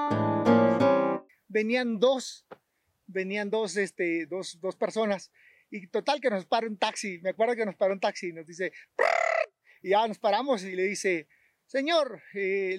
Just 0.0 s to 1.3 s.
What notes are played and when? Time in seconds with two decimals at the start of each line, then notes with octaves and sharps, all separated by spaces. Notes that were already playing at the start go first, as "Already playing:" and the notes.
Already playing: D4
0.10 A2 E3 G#3
0.45 A2 F3 A#3 C#4
0.80 E3 G3 C4 C#4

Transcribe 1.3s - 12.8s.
venían dos, venían dos, este, dos, dos personas, y total que nos para un taxi, me acuerdo que nos paró un taxi y nos dice, y ya nos paramos y le dice, señor, eh,